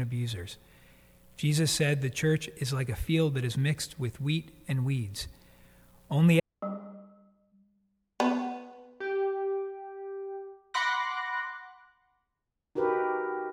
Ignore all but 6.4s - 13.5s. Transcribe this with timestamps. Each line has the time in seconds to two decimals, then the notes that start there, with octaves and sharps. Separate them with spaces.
6.62 G3
8.20 B3
9.00 G4
10.74 F#5 B5 C6 D6 F#6 A#6
12.75 D#4 F#4 G4 A#4 B4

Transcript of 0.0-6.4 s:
abusers. Jesus said the church is like a field that is mixed with wheat and weeds. Only